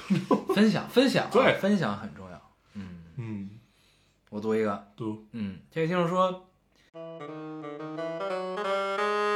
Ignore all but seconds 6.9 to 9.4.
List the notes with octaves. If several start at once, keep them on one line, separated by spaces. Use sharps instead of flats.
E3
D3
D#3
D3
D#3
E3
G3
F#3
G#3
G3
G#3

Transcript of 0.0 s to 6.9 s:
分享分享啊，对分享很重要。嗯，嗯，我读一个，读嗯，这位听众说，